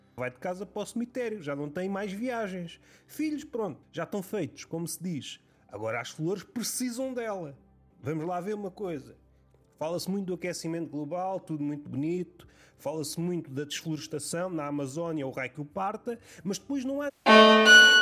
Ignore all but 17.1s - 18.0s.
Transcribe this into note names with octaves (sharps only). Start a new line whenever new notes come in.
A3 D#5
F#6